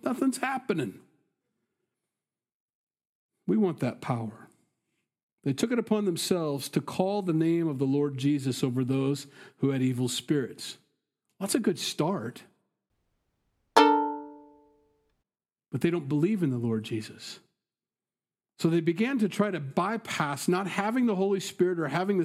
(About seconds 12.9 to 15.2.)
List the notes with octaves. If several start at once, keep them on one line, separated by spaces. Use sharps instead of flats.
D4 A4 A#4